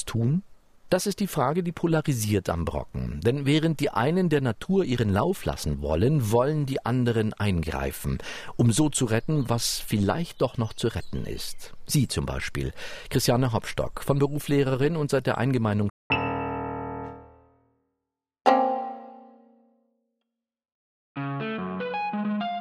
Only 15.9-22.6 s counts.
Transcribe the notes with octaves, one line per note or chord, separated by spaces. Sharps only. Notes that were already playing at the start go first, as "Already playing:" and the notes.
D#1 E7
A#3 C4 C#4
C#3
A3
F#2
B4
G#5
G#3
G#3
F5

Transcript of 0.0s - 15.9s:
tun? Das ist die Frage, die polarisiert am Brocken. Denn während die einen der Natur ihren Lauf lassen wollen, wollen die anderen eingreifen, um so zu retten, was vielleicht doch noch zu retten ist. Sie zum Beispiel, Christiane Hopstock, von Berufslehrerin und seit der Eingemeindung